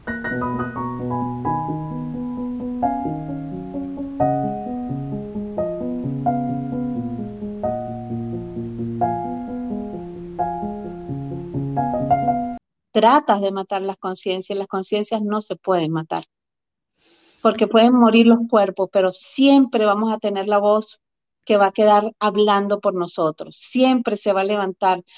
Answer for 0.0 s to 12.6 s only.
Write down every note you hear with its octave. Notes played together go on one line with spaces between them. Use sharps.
A#3 F#6 A#6
F#6 A#6
B2
B5 D#6
A#3
D#6 F#6
B2 A#5 C#6
B2
G#5 B5
B2
D#3 G#5 B5
D#3
B3
B3
B3
B3
C#4 F5 G#5
D#3
C#4
F#3
C#4
C#4
C#3 D#5 F#5
G#3
B3
C#3
G#3
G#3
F3 D#5
B3
C#3
B3 F5
C#3
B3
A#2
G#3
G#3
A#2 D#5 F#5
A#2
A#2
F3
A#2
A#2
F3 F5 G#5
B3
B3
G#3
F3
F3
F3 F5 G#5
G#3
F3
C#3
F3
C#3
B3 F5 G#5
D#5
C#3
F5
B3
F5